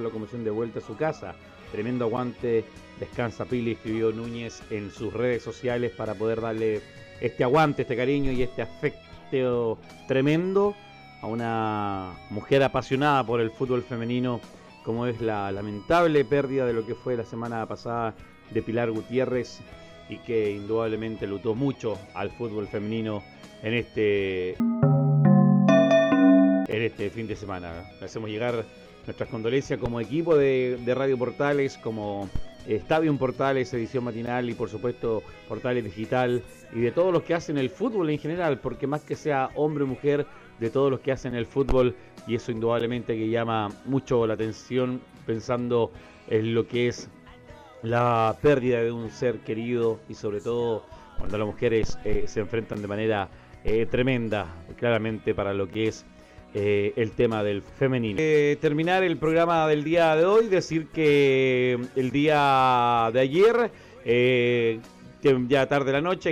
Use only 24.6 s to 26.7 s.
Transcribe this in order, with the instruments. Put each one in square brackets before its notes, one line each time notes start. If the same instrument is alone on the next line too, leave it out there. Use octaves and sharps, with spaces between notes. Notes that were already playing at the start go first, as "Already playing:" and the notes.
Already playing: [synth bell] A#3
D3
G3
C#4 E5
E5
C#4